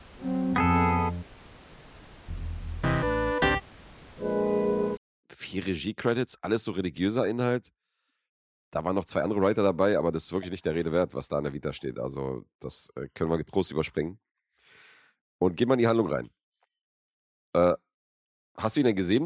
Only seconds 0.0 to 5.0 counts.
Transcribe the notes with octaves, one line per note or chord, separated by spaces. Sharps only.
F#3 C4
F2 B3 G#4 A4
D#1 E2
C3 E3 D#5
A1 A3 D4 B4
A1 D2 C4 D4 G4
A#1 G#3 B4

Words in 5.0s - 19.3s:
Vier Regie-Credits, alles so religiöser Inhalt. Da waren noch zwei andere Writer dabei, aber das ist wirklich nicht der Rede wert, was da in der Vita steht. Also, das äh, können wir getrost überspringen. Und gehen wir in die Handlung rein. Äh, hast du ihn denn gesehen?